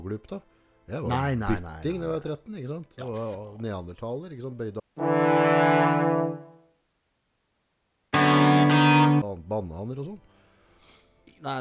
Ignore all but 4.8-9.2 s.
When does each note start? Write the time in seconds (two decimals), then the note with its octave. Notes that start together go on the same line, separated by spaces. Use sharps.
4.99 D3 E3
8.14 F#2 D3 B3 C#5
8.70 D#3 D#4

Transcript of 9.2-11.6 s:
an- bananer og sånn. Nei,